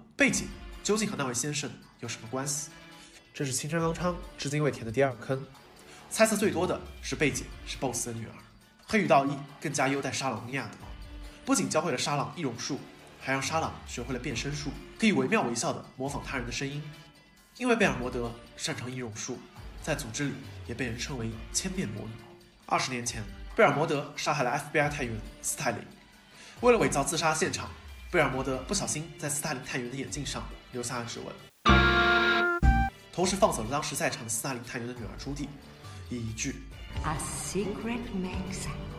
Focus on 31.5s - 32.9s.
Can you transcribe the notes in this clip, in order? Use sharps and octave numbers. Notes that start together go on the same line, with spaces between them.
C2 A3 A#3 F4 D6
A#1 D#3 G5